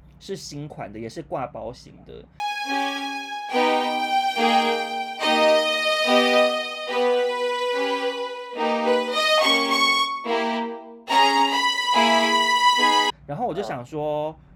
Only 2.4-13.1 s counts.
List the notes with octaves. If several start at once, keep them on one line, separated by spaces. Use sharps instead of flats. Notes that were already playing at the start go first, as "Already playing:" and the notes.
Already playing: G#5
C#4 G4
B3 D#4 G4 G5
A#3 D#4 G#4
A#3 D#4 G4 D#5
B3 G4
B3 G4 B4
C#4 G4
A#3 D#4 G4
B4
D#5
A#3 C#4 G4 C#6
C#6
A#3 E4 G4
C#4 G#4 A#5
B5
A#3 E4 G#4
B3 D#4 G#4